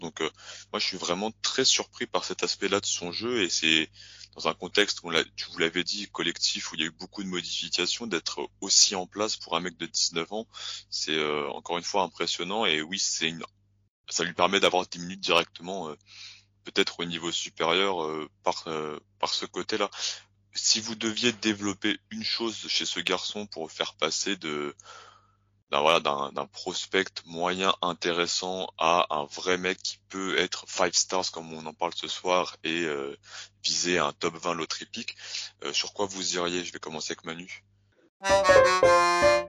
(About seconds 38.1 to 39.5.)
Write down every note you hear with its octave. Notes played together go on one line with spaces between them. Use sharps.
G3 G4
D5
F#3 F#4
C#5
C5
F#3 F#4
F3 F4 C5
D5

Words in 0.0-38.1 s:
Donc euh, moi je suis vraiment très surpris par cet aspect-là de son jeu et c'est dans un contexte où tu vous l'avais dit collectif où il y a eu beaucoup de modifications d'être aussi en place pour un mec de 19 ans, c'est euh, encore une fois impressionnant et oui c'est une ça lui permet d'avoir 10 minutes directement peut-être au niveau supérieur par par ce côté-là si vous deviez développer une chose chez ce garçon pour faire passer de d'un voilà d'un prospect moyen intéressant à un vrai mec qui peut être five stars comme on en parle ce soir et euh, viser un top 20 loterie pick, euh, sur quoi vous iriez? Je vais commencer avec Manu.